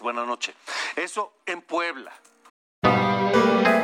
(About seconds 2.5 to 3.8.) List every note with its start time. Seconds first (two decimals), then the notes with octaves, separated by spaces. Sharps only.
2.84 G#2 B2 G3 B3 F5
3.33 A3 A#3 B4 D6
3.65 C4 G#4 E5